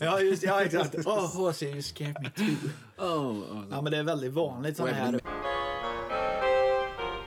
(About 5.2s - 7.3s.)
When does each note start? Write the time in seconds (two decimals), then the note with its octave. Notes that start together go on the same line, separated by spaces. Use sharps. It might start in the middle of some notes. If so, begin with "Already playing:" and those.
5.25 A2 D3 F3 G#3 D4 G#4
5.42 F4 G#4 B4 C#5
5.82 A#2 C#5
6.09 G3 C4 C#4 D#4 A4
6.41 G4 C5
6.97 F3 F#3 F4 A#4